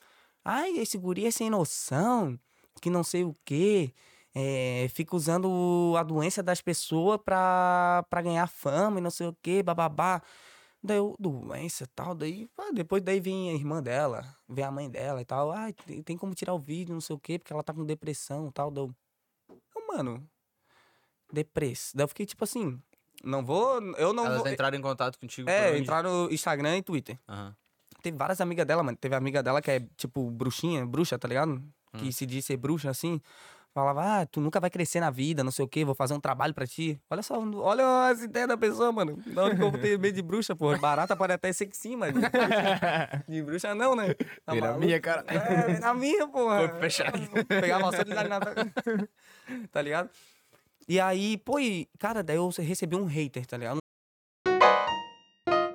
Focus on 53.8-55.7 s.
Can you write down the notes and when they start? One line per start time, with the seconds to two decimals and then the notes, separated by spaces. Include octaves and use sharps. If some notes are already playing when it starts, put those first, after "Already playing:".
54.46 F#4
54.61 B4 C5 D5 D#5 F#5 G#5
54.87 A#5
55.47 F4 D#5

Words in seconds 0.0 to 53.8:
Ai, esse guri é sem noção, que não sei o quê. É, fica usando a doença das pessoas pra, pra ganhar fama e não sei o quê, bababá. Daí eu, doença e tal, daí, depois daí vem a irmã dela, vem a mãe dela e tal. Ah, tem, como tirar o vídeo, não sei o quê, porque ela tá com depressão e tal. Deu, eu, mano, depressa. Daí eu fiquei tipo assim, Não vou. Eu não Elas vou. entraram em contato contigo É, entraram no Instagram e Twitter. Aham. Teve várias amigas dela, mano. Teve amiga dela que é, tipo, bruxinha, bruxa, tá ligado? Que se diz ser bruxa, assim. Falava, ah, tu nunca vai crescer na vida, não sei o quê, vou fazer um trabalho pra ti. Olha só, olha as ideias da pessoa, mano. Da onde que eu ter medo de bruxa, porra. Barata pode até ser que sim, mas de bruxa, de bruxa não, né? Tá na maluco? minha, cara. É, na minha, porra. Corpo fechado. Pegar a dar na... Tá ligado? E aí, pô, e, cara, daí eu recebi um hater, tá ligado?